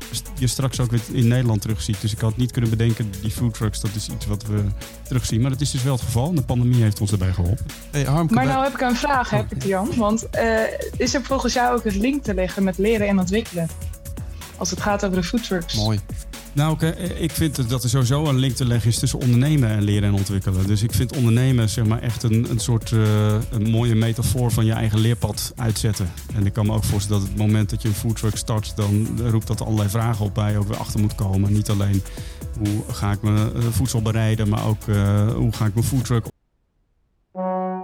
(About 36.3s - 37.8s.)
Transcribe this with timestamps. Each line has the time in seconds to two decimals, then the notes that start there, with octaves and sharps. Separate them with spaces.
37.35 F#3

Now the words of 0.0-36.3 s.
je straks ook weer in Nederland terugziet. Dus ik had niet kunnen bedenken, die foodtrucks, dat is iets wat we terugzien. Maar dat is dus wel het geval. De pandemie heeft ons erbij geholpen. Hey, Harmke, maar nou heb ik een vraag, heb ik Jan. Want is er volgens jou ook een link te leggen met leren en ontwikkelen? als het gaat over de foodtrucks. Mooi. Nou, ik vind dat er sowieso een link te leggen is tussen ondernemen en leren en ontwikkelen. Dus ik vind ondernemen zeg maar, echt een, een soort uh, een mooie metafoor van je eigen leerpad uitzetten. En ik kan me ook voorstellen dat het moment dat je een foodtruck start, dan roept dat allerlei vragen op waar je ook weer achter moet komen. Niet alleen hoe ga ik mijn eh, voedsel bereiden, maar ook uh, hoe ga ik mijn foodtruck